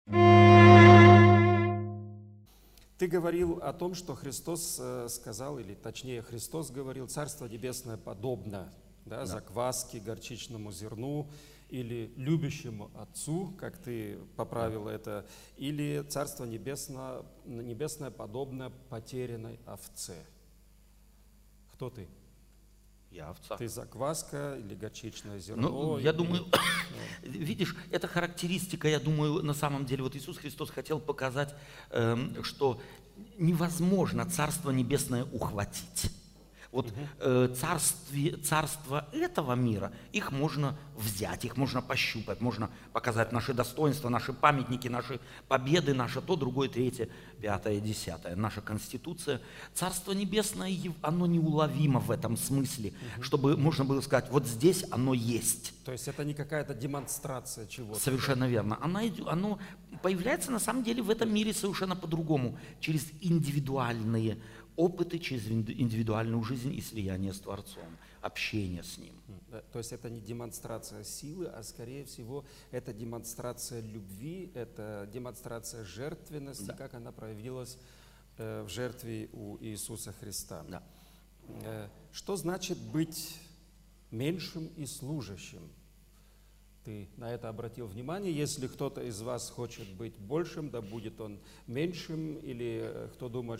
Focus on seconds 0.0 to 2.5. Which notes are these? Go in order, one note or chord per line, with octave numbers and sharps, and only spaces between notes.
G#2 F4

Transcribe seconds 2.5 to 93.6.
Ты говорил о том, что Христос э, сказал, или точнее Христос говорил, Царство Небесное подобно да, закваске, горчичному зерну, или любящему Отцу, как ты поправил это, или Царство Небесное, Небесное подобно потерянной овце. Кто ты? Я овца. Ты закваска или горчичное зерно? Ну, я или- думаю, видишь, эта характеристика, я думаю, на самом деле, вот Иисус Христос хотел показать, эм, что невозможно Царство Небесное ухватить. Вот э, царстве, царство этого мира, их можно взять, их можно пощупать, можно показать наши достоинства, наши памятники, наши победы, наше то, другое, третье, пятое, десятое, наша конституция. Царство небесное, оно неуловимо в этом смысле, чтобы можно было сказать, вот здесь оно есть. То есть это не какая-то демонстрация чего-то? Совершенно верно. Оно, оно появляется на самом деле в этом мире совершенно по-другому, через индивидуальные опыты, через индивидуальную жизнь и слияние с Творцом, общение с Ним. То есть это не демонстрация силы, а скорее всего это демонстрация любви, это демонстрация жертвенности, да. как она проявилась э, в жертве у Иисуса Христа. Да. Э, что значит быть меньшим и служащим? Ты на это обратил внимание. Если кто-то из вас хочет быть большим, да будет он меньшим, или э, кто думает,